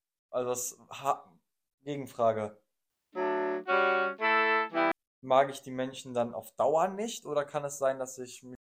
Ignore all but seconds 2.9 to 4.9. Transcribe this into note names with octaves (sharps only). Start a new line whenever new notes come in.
F#3 A3 D4
G3 C#4 F#4
A3 E4 A4
E3 G3 B3 E4 G4